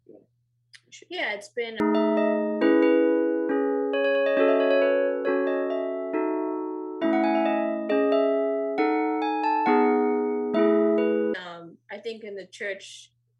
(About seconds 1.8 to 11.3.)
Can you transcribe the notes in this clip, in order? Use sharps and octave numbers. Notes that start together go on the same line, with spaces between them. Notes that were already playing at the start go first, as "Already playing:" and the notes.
Already playing: A3 D#4 G#4
E5
D#5
C#4 E4 G#4 B4
B4
C#4 G#4
C#5
C#5
C#5
D#5
C#4 F#4 A4 D#5
E5
C#5
C#5
B4
C#4 F#4 A4 C#5
D#5
E5
D#4 F#4 A4
A3 C#4 E4 E5
F#5
G#5
E5
D#5
C#4 G#4 D#5
E5
D#4 A4 F#5
G#5
A5
B3 D#4 G#4 F#5
A3 E4 G#4 E5
B4